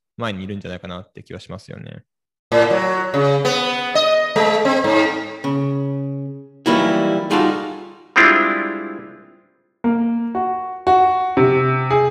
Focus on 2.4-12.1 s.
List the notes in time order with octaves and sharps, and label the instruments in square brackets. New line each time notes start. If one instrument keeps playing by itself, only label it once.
[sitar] A2
F#3
C#3
B3
D#5
G#3
C4
G#2
[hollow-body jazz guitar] C#3
E3 F#3 G3 A#3 D#4 E4
G3 D#4 F4 F#4 G#4 A4
[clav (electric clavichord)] G3 G#3 C4 D4 E4 F4
[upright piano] A#3
F#4
F#4
C3
G#4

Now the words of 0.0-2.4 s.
前にいるんじゃないかなって気はしますよね。